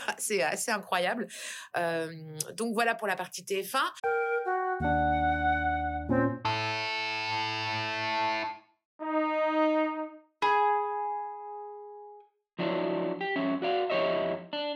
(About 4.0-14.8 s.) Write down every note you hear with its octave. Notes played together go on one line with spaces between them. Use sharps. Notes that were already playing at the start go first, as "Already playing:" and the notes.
A#4 G5
F#4
D#2 D4 F#5
A#2 C4 C#4
E4 A4
D#4
G#4 B5
F3 F#3 D4 E4
G4
F2 C#4 E5
F#4 D5 F5
F2 E4 G4 C#5 D#5 E5
D4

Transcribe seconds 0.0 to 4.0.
c'est assez incroyable. Euh, donc voilà pour la partie TF1.